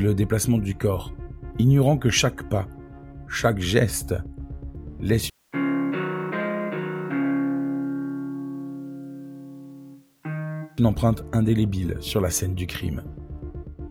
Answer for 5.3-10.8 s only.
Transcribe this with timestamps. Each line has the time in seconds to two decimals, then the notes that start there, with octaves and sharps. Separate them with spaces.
5.54 C#3 F3
5.93 D#3 F#3
6.32 F3 G#3
6.72 D#3 F#3
7.10 C#3 F3
10.25 D#3